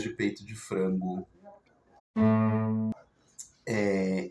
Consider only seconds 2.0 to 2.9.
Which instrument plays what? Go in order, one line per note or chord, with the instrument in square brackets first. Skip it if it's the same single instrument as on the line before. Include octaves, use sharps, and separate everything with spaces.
[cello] A2 [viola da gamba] A3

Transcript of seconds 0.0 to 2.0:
de peito de frango